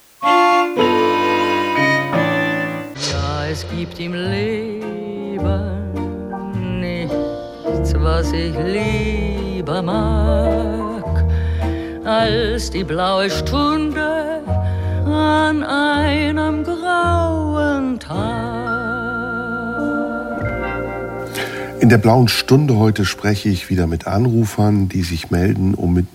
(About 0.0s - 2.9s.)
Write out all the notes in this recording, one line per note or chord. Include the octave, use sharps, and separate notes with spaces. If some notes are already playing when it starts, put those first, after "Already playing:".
D4 F4 F5 A5 C#6
G2 B3 D#4 F4 A4 B5 F7
C#3 D#5 C#7
A1 D4 D5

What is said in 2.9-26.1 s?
Ja, es gibt im Leben nichts, was ich lieber mag, als die blaue Stunde an einem grauen Tag. In der blauen Stunde heute spreche ich wieder mit Anrufern, die sich melden, um mit